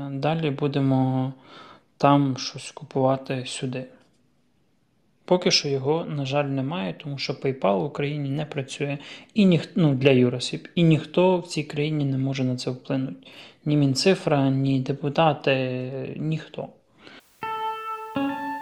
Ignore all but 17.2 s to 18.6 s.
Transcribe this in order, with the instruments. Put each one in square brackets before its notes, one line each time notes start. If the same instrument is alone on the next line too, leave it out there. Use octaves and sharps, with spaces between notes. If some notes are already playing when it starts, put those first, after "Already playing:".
[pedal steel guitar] A4
C#4
A5